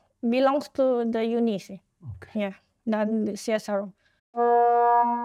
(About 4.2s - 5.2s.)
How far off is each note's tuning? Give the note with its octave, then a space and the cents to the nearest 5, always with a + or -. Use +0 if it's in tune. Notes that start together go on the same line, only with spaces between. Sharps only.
A#3 +35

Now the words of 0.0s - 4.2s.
belongs to the uni sih, Oke. ya dan CSRO.